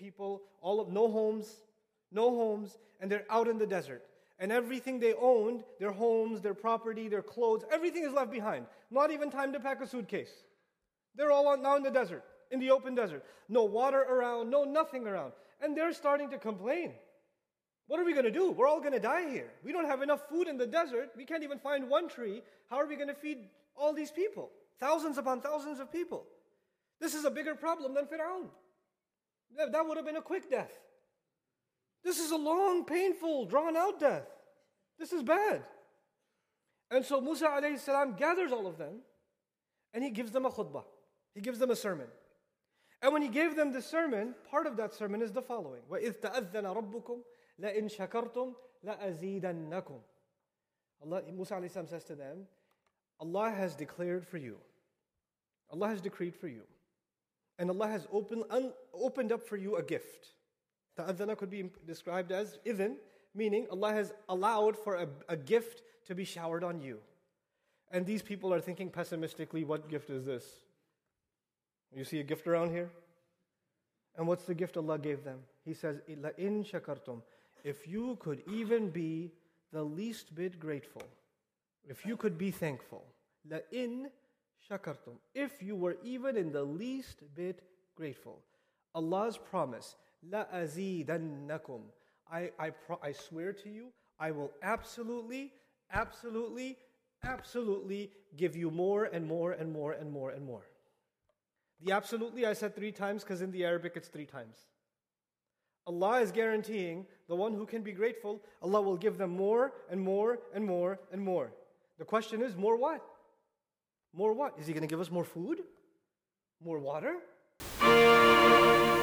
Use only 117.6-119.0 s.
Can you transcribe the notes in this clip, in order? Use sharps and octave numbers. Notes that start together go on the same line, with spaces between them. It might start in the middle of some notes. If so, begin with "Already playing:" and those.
D#3 A#3 F4 D5